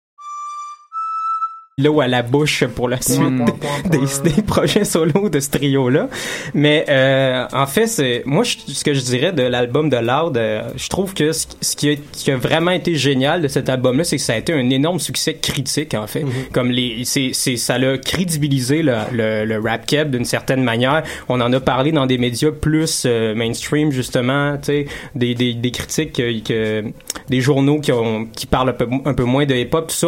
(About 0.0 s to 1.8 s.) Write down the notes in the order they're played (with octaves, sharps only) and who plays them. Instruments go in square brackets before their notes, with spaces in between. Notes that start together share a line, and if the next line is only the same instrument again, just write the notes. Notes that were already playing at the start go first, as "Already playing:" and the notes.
[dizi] D6
E6